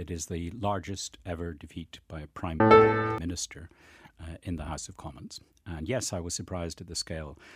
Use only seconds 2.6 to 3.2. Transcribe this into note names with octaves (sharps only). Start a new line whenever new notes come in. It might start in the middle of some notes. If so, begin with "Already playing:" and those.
Already playing: A2
A4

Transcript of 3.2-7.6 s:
minister uh, in the House of Commons. And yes, I was surprised at the scale.